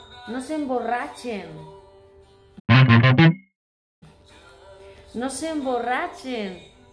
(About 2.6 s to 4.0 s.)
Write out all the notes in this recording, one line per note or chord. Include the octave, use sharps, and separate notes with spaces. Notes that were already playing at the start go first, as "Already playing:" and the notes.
A#2
C3
A#2
C3
E3